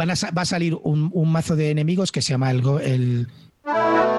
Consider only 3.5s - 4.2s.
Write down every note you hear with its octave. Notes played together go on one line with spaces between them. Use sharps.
D4
B2 A3 E4
F#4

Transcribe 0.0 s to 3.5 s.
va a salir un, un, mazo de enemigos que se llama el, el